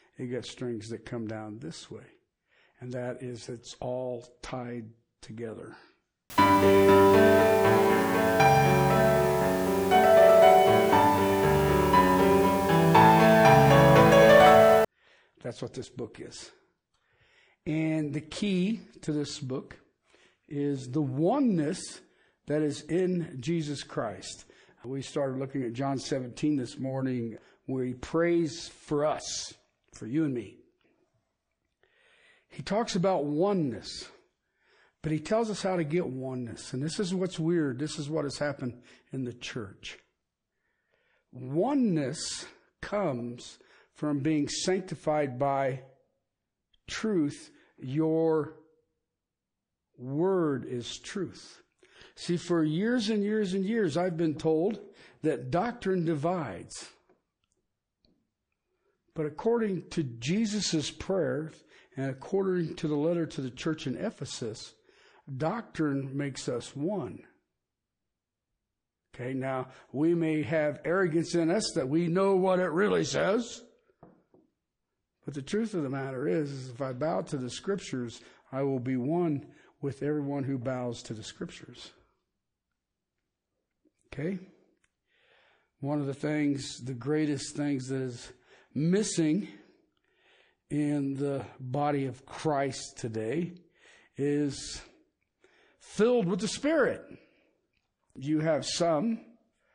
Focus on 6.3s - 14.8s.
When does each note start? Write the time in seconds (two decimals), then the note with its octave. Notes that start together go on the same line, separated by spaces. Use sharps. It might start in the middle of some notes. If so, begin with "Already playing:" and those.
6.38 G2 B5
6.63 G3
6.88 G2
7.13 A3
7.39 G3
7.64 A2
7.89 F#2
8.14 A3
8.39 C#2 G5
8.65 F#3
8.90 A3 E5
9.16 F#3
9.41 F#2
9.66 G3
9.91 A3 F#5
10.04 E5
10.16 F#3 D5
10.29 E5
10.42 G3 F#5
10.67 A2
10.92 G2 A5
11.18 G3
11.43 D2
11.69 F#3
11.93 F#2 B5
12.19 G3
12.44 G3
12.69 E3
12.94 A2 A5
13.20 A3
13.45 C#2 G5
13.70 E3 C#5
13.96 A2 B4
14.12 C#5
14.21 A3
14.29 D5
14.40 F#5
14.46 A3 E5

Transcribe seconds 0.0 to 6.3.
you got strings that come down this way. And that is, it's all tied together.